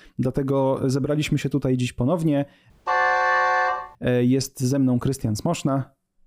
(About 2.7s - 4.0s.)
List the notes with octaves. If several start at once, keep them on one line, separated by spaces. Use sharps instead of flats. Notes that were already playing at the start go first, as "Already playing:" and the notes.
F#4 C5 D5 A5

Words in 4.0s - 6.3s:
Jest ze mną Krystian Smoszna.